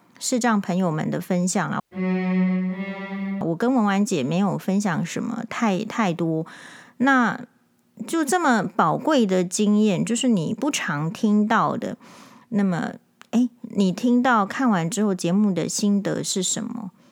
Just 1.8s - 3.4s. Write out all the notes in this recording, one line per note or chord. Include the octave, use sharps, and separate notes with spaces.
F#3
G3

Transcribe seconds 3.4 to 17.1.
我跟文婉姐没有分享什么太太多，那就这么宝贵的经验，就是你不常听到的，那么。哎，你听到看完之后节目的心得是什么？